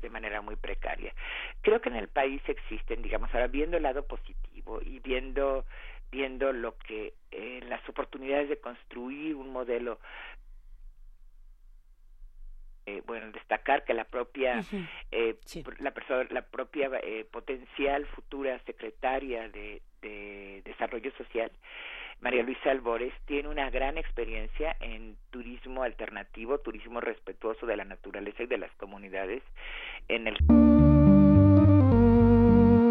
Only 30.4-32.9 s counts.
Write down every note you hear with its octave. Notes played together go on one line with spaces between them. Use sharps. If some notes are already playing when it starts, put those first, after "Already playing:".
Already playing: D2
A#3 D4
D2
G3
G2
D#4
G2 D4
C4
G1 A#3
G1
G2